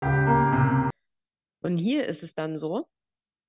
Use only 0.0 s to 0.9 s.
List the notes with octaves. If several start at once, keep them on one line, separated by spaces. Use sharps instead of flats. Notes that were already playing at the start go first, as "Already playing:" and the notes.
C#2 G4
A#3
C3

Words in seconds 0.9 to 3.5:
Und hier ist es dann so,